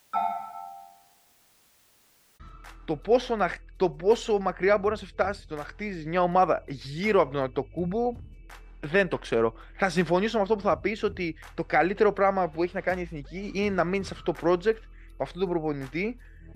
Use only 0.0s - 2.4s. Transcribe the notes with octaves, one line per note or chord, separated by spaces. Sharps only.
F5 G5 A5 E6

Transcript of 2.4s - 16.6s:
Το πόσο, να, το πόσο μακριά μπορεί να σε φτάσει το να χτίζεις μια ομάδα γύρω από το κούμπο, δεν το ξέρω. Θα συμφωνήσω με αυτό που θα πεις ότι το καλύτερο πράγμα που έχει να κάνει η εθνική είναι να μείνει σε αυτό το project, με αυτόν τον προπονητή